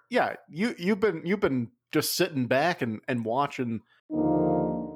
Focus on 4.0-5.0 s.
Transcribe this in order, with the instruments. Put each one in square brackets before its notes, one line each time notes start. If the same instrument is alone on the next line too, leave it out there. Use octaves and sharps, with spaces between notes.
[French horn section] D#2 D3 F3 A#3 D#4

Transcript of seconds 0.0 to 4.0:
yeah, you you've been you've been just sitting back and and watching